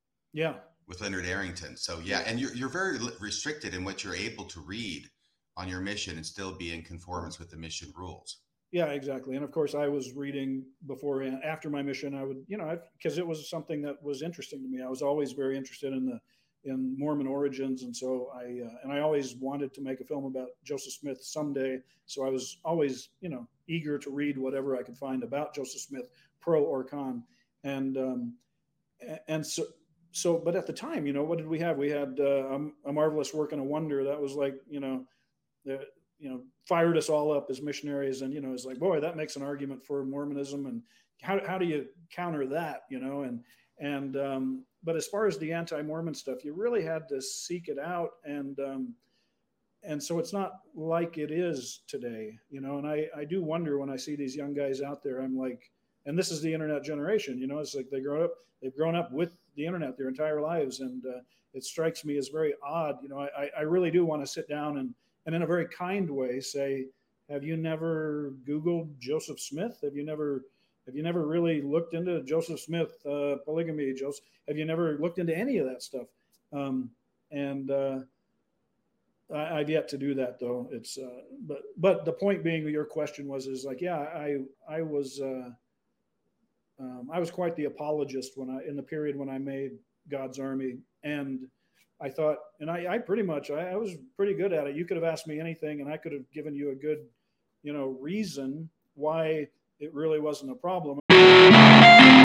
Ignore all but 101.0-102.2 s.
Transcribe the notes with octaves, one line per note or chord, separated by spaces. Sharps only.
E3 F#4
C#3 A3
F5
D2 C4